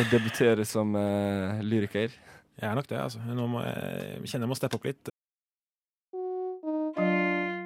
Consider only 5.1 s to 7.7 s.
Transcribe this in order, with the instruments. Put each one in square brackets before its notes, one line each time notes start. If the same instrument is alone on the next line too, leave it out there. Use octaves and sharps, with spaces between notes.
[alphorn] F#4
D#4
[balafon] F#3 D#5 [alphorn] D4 [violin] F4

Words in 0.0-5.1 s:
debutere som eh, lyriker? Jeg er nok det, altså. Nå må jeg, jeg kjenner jeg må steppe opp litt.